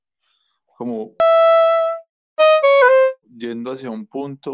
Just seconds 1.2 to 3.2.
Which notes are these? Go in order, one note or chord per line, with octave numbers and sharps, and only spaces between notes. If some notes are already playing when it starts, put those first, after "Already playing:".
Already playing: E5
D#5
C#5
B4
C5